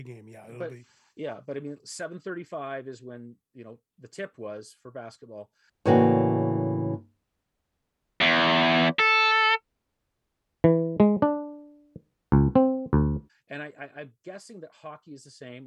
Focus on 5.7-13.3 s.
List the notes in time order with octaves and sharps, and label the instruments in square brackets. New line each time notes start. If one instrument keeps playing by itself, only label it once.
[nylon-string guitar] A2 C#3 E3 A#3 D4 F#4
[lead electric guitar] E2
A4
[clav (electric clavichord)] E3
G#3
D4
C#2
C4
D2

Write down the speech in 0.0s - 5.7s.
game. Yeah. It'll But- be, Yeah, but I mean, seven thirty-five is when you know the tip was for basketball,